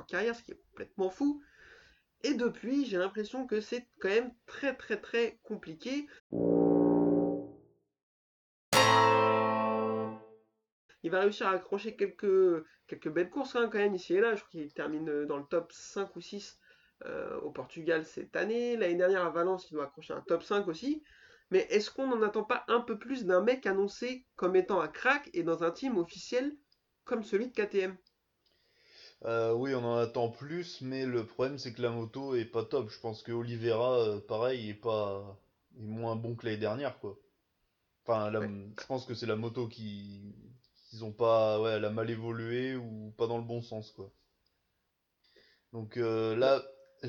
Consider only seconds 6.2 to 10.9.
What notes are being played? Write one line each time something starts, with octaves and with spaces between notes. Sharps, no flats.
A#1 D#2
A2 A3 C4 A#5